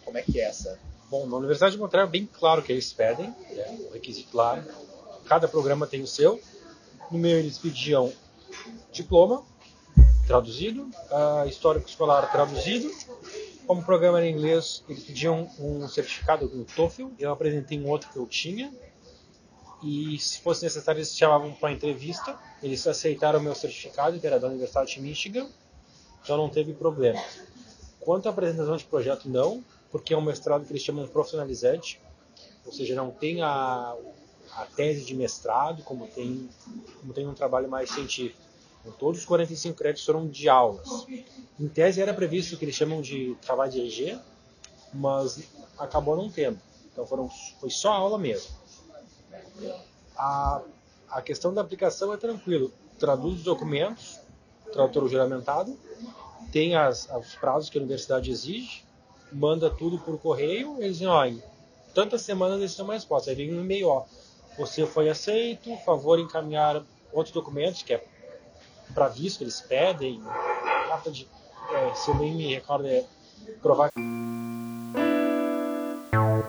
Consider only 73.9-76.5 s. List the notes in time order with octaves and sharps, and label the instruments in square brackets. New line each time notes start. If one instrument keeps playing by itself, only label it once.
[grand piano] A#2 D7
B3 D4 E4
[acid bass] A2